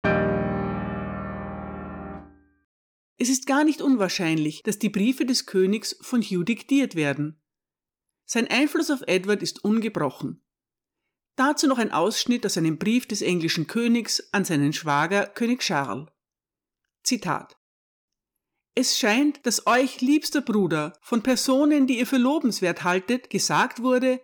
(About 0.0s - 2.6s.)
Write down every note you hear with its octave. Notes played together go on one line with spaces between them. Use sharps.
A#1 D#2 G3 D#5 G6 D7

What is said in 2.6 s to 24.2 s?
Es ist gar nicht unwahrscheinlich, dass die Briefe des Königs von Hugh diktiert werden. Sein Einfluss auf Edward ist ungebrochen. Dazu noch ein Ausschnitt aus einem Brief des englischen Königs an seinen Schwager König Charles. Zitat es scheint, dass euch, liebster Bruder, von Personen, die ihr für lobenswert haltet, gesagt wurde,